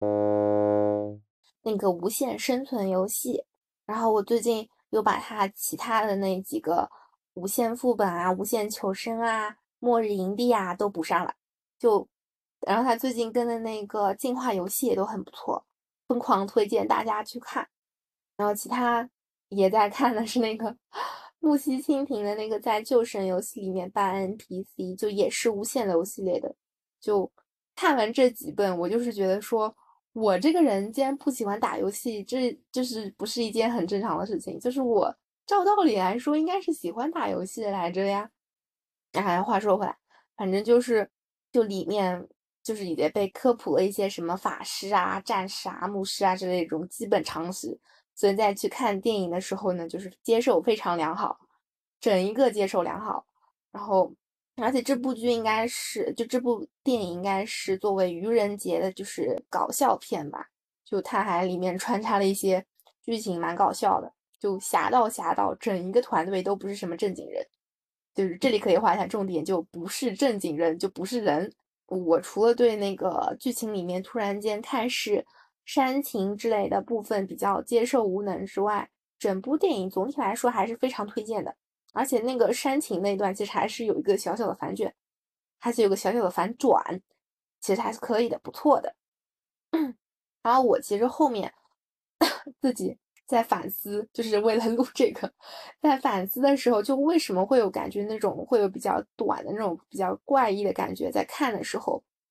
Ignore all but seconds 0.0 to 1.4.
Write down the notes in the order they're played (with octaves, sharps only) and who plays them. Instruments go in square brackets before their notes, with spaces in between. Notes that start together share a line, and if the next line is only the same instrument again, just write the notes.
[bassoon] G#2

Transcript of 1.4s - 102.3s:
那个无限生存游戏，然后我最近又把他其他的那几个无限副本啊、无限求生啊。末日营地啊，都补上了，就，然后他最近跟的那个进化游戏也都很不错，疯狂推荐大家去看。然后其他也在看的是那个 木西蜻蜓的那个在救神游戏里面扮 NPC，就也是无限流系列的。就看完这几本，我就是觉得说，我这个人既然不喜欢打游戏，这就是不是一件很正常的事情。就是我照道理来说应该是喜欢打游戏来着呀。哎，话说回来，反正就是就里面就是也被科普了一些什么法师啊、战士啊、牧师啊之类这种基本常识，所以在去看电影的时候呢，就是接受非常良好，整一个接受良好，然后。而且这部剧应该是，就这部电影应该是作为愚人节的，就是搞笑片吧。就它还里面穿插了一些剧情，蛮搞笑的。就侠盗侠盗，整一个团队都不是什么正经人。就是这里可以画一下重点，就不是正经人，就不是人。我除了对那个剧情里面突然间看似煽情之类的部分比较接受无能之外，整部电影总体来说还是非常推荐的。而且那个煽情那段其实还是有一个小小的反转，还是有个小小的反转，其实还是可以的，不错的。然后我其实后面自己在反思，就是为了录这个，在反思的时候，就为什么会有感觉那种会有比较短的那种比较怪异的感觉，在看的时候，